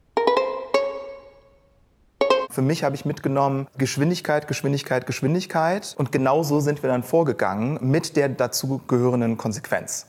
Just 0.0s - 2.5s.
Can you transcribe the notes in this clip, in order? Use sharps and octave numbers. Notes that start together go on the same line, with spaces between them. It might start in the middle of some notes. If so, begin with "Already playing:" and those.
A#4
B4
C5
C#5
C#5
C5